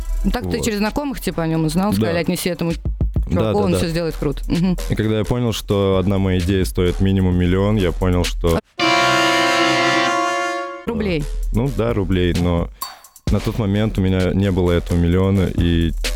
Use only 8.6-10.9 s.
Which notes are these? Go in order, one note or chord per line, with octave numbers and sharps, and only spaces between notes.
C4 E4 F4 C#5 D5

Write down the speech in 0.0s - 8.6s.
так ты Вот. через знакомых типа о нем узнал, Да. сказали, отнеси этому Да, да, он да. все сделает круто. Мгм. И когда я понял, что одна моя идея стоит минимум миллион, я понял, что...